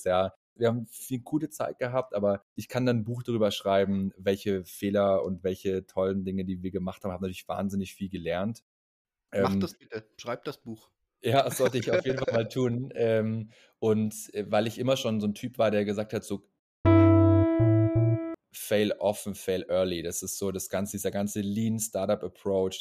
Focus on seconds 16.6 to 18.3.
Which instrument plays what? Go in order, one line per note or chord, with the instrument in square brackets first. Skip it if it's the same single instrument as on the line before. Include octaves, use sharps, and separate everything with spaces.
[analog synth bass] G2 [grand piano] E4
[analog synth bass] A#2
A2
A#2